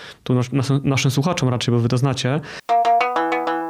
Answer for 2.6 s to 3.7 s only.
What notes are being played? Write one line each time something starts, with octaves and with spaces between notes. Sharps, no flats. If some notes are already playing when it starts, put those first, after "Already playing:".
A#3
A#3
B3
E3
B3
E3